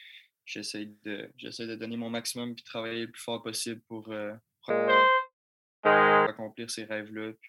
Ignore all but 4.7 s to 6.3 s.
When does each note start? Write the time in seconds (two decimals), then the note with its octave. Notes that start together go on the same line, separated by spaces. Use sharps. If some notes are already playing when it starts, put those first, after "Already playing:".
Already playing: A#2 G#3
4.88 C5
5.84 G#2 D#3 G#3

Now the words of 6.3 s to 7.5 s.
accomplir ces rêves-là.